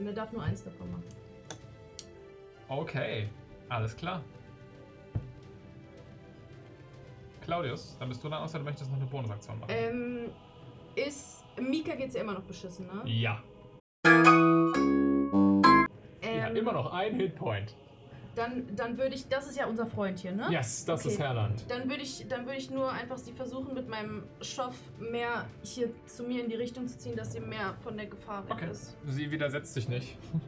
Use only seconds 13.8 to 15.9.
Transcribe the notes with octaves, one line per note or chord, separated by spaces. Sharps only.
E3 A#3 B3 G#5
F#5 C#6 D#6
C#2 C#5
G2
G#1 E4 C6